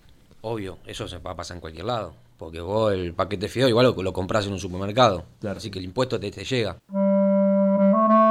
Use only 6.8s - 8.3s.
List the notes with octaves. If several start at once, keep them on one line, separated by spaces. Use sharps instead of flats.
G3
G3
A3
A3